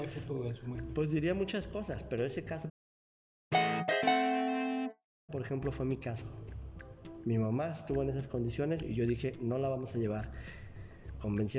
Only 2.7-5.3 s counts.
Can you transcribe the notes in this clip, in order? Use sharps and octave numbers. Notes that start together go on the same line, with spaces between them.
E3 A3 G#4 D#5 F#5
G#4 C5 D#5 E5
A3 C4 F#5